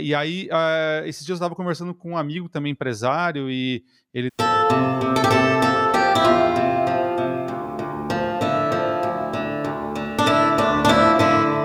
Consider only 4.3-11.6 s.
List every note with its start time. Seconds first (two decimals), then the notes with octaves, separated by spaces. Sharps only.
4.39 F3 A4
4.70 C3
5.01 C3
5.16 A4
5.24 G4
5.31 C3 A4
5.62 F3 A4
5.94 F3 G4
6.15 E4
6.24 E2 F4
6.56 C3
6.87 F3
7.18 C3
7.48 D2
7.79 D2
8.10 F3
8.41 D3 E4
8.72 F3
9.03 D2
9.33 D3
9.64 D2
9.95 D3
10.18 D4
10.26 D3 E4
10.58 D2 D4
10.85 D4
10.89 F3 E4
11.19 D3 E4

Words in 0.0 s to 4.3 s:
E aí, uh, esses dias eu estava conversando com um amigo também empresário e ele